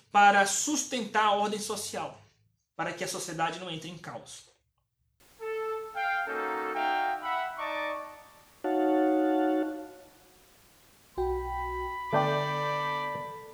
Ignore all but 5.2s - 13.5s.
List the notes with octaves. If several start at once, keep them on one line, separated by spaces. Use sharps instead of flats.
A4
F5 G5
A#3 C#4 D#4 F#4 A4
D#4 F#4 E5 F5 G5
E5 F#5 B5
D#4 D5 D#5 A5 C#6 D6
D#4 F#4 C#5 F5 F#5 A5
B1 F#4 G5 B5
D3 A3 B3 D4 A4 D5 G5 G6